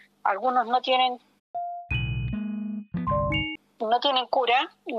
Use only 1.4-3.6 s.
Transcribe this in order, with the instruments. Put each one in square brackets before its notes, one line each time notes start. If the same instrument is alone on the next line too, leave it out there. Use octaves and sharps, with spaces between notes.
[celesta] F5
[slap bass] B1 A2 D3 [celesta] D#7 F#7
[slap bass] G#3 A#3
F3 G3 B3
[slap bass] G1 C2 [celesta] D5 C6
[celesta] D#4 C#7 F7